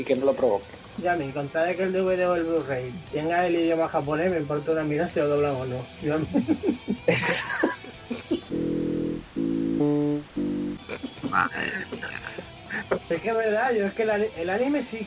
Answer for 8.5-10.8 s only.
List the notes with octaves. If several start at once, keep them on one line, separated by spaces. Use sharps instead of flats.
E1
A1
D3
G1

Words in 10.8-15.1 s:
es que es verdad, yo es que el, el anime sí